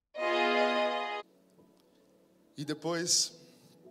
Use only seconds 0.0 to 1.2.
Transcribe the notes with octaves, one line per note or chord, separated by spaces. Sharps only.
B3 F4 G#4 D#5
D#5
G#4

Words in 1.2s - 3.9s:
E depois